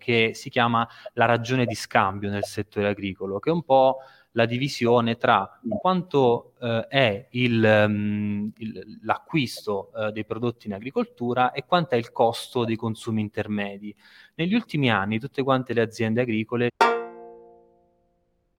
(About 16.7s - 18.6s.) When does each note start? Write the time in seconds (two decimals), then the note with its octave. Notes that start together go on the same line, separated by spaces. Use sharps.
16.81 F3 A#3 A#4